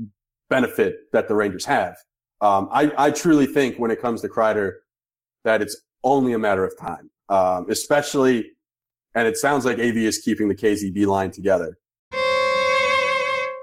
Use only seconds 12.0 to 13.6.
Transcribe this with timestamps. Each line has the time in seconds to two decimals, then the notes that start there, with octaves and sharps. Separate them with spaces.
12.15 C5 C#5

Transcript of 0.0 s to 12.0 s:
benefit that the Rangers have. Um, I, I truly think when it comes to Kreider that it's only a matter of time, um, especially, and it sounds like AV is keeping the KZB line together.